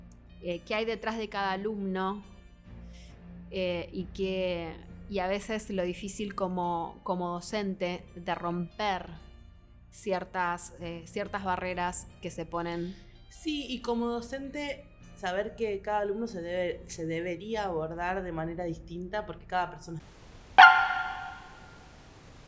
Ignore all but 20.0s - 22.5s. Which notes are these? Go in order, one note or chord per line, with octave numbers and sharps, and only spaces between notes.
F#5 G5 A5 C6 F6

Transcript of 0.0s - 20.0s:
eh, qué hay detrás de cada alumno y que y a veces lo difícil como, como docente de romper ciertas, ciertas barreras que se ponen Sí, y como docente saber que cada alumno se, debe, se debería abordar de manera distinta porque cada persona